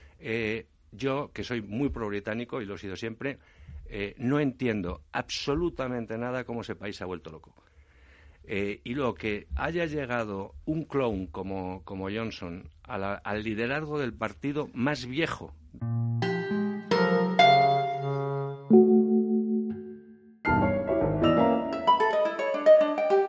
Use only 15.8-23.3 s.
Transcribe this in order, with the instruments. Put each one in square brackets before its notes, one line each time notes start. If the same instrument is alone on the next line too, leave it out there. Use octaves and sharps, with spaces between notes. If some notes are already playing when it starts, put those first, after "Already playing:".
[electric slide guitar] A#2
[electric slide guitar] F3 [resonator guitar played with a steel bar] G4
[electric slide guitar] G#3
[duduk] F3 [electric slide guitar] F#3 G4 A4 [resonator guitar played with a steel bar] A#4
[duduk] C#3 [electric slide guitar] G4 [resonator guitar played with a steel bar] F5
[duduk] C#3
[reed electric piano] A3 F#4
[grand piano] E1 G2 D#4 A5 F6 C7
C#5
E4 G4 C#5 E5
G#1
E2 E3 D5 D#5 E6 F7
A#3 C#4 B4 E5 A#5
[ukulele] E5
B5
A4
D#5
E4
C#5
D4
D#5
D4
G5
G4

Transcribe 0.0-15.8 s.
eh, yo, que soy muy pro-británico y lo he sido siempre, eh, no entiendo absolutamente nada cómo ese país se ha vuelto loco. Y luego que haya llegado un clown como, Johnson al liderazgo del partido más viejo